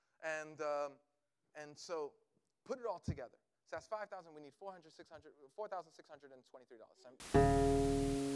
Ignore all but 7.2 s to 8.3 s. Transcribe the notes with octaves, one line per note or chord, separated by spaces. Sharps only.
D#1 C#3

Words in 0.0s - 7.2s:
And um, and so put it all together. So that's 5,000, we need 400, 600, $4,623.